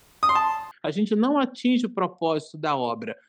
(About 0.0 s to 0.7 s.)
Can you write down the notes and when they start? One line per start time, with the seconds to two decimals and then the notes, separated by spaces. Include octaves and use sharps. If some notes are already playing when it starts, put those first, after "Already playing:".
0.23 D#6
0.29 C6
0.35 A5